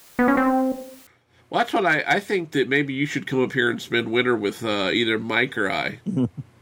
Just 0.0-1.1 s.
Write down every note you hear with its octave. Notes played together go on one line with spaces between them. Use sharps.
B3
C#4
C4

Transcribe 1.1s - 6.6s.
Well, that's what I, I think that maybe you should come up here and spend winter with uh, either Mike or I.